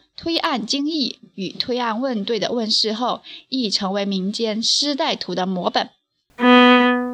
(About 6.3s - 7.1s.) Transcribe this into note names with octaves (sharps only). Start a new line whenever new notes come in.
B3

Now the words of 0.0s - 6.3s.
《推案经义》与《推案问对》的问世后，亦成为民间师带徒的模本。